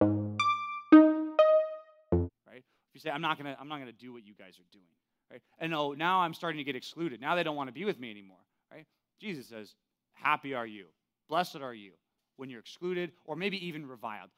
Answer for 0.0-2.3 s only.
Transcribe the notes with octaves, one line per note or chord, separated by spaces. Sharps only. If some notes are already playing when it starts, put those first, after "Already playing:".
G#2
D6
D#4
D#5
F2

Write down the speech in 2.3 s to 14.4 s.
right? If you say, I'm not going to, I'm not going to do what you guys are doing, right? And oh, now I'm starting to get excluded. Now they don't want to be with me anymore, right? Jesus says, happy are you. Blessed are you when you're excluded or maybe even reviled.